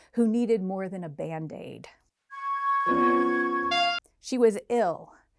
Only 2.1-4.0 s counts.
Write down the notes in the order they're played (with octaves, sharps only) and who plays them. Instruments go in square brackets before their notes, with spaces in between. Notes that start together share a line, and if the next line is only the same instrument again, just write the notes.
[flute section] C#6 G#6
[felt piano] F3 B3 C#4
[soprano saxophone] F5